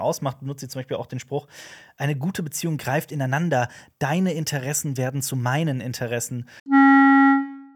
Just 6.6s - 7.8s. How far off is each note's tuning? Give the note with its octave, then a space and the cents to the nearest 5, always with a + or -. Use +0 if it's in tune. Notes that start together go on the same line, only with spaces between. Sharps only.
C#4 -20